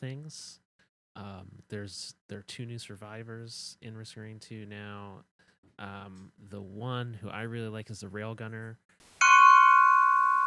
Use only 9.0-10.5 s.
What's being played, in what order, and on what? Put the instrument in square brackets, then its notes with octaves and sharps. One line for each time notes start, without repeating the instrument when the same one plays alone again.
[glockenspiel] C6 C#6 F6 F#6 C#7 D#7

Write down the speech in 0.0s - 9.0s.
things. Um, there's there are two new survivors in Risk of Rain 2 now. Um, the one who I really like is the Railgunner,